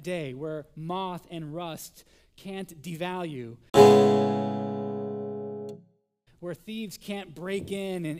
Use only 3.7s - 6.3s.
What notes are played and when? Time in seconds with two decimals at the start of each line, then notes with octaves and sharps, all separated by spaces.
3.74 A2 C#3 G#3 B3